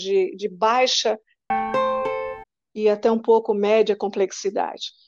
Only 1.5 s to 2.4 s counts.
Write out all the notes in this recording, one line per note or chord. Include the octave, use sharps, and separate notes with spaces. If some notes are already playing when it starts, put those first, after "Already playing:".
Already playing: A3 G5
C5
A4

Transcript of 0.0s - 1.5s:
de, de baixa